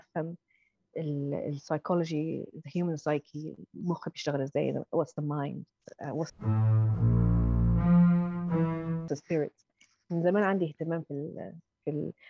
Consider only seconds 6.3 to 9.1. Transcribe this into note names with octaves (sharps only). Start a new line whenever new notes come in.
A2
A#1
F3
E3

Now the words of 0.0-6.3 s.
أفهم السايكولوجي the human psyche المخ بيشتغل إزاي what's the mind uh, what's